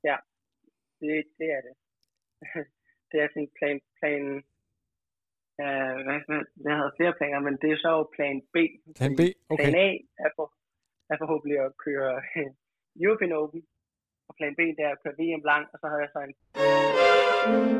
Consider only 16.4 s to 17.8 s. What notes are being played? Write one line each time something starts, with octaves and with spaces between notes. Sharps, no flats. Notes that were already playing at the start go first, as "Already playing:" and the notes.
D3 E4 C#5 A#5
G#4 B4 C5 D5 F5
A3 A#3 C4